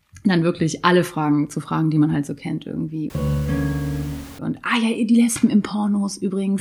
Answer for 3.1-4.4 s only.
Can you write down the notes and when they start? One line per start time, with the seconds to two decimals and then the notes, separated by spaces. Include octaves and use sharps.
3.15 D2 B4 C#5
3.48 D3 A#3 C#4